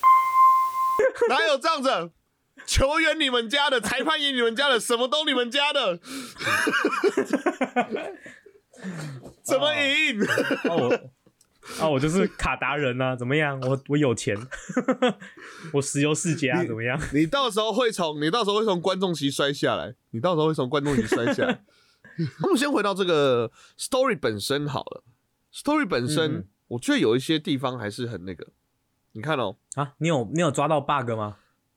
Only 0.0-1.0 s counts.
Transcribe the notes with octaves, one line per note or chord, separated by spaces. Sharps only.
C6